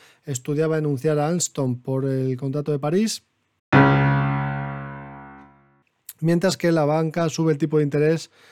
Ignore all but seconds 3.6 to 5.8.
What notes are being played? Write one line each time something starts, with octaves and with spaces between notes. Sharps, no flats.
C#2 C#3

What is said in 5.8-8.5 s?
mientras que la banca sube el tipo de interés